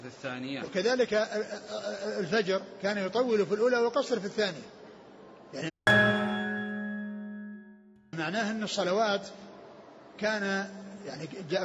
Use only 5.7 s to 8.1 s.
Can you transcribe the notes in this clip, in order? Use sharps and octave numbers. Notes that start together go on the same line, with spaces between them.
F#3 G#3 G#6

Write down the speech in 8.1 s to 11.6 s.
معناه أن الصلوات كان يعني جاء